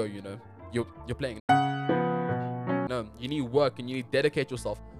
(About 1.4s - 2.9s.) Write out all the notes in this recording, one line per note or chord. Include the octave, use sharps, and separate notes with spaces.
C#3 F#5
F3 B3
B2
F#3 C#4